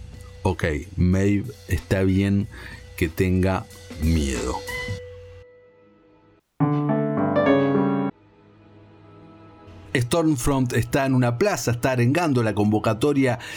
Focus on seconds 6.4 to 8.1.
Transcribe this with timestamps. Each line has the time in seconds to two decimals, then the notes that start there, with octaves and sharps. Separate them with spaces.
6.60 D3
6.89 A3
7.17 G2
7.36 D5
7.46 C#3 C#5
7.75 G3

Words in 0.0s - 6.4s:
ok, Maeve está bien que tenga miedo.